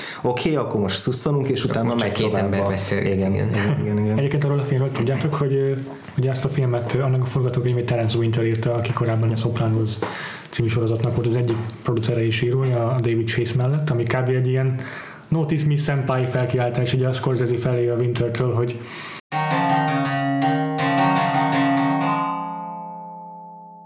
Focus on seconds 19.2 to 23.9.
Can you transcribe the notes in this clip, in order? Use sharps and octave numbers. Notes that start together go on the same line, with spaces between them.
D#3 F#3
C#3 F3
D#3
C#3
C#3
D#3
C#3 F3
D#3 F#3
C#3 F3
D#3 F#3
C#3 F3
D#3 F#3
F3 G#3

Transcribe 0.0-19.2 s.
oké, okay, akkor most szusszanunk, és utána megy két ember beszél. Igen, igen. igen, igen, igen. Egyébként arról a filmről tudjátok, hogy, hogy ezt a filmet annak a forgatókönyvét Terence Winter írta, aki korábban a Sopranos című sorozatnak volt az egyik producere és írója, a David Chase mellett, ami kb. egy ilyen Notice Me Senpai felkiáltás, ugye a Scorsese felé a Wintertől, hogy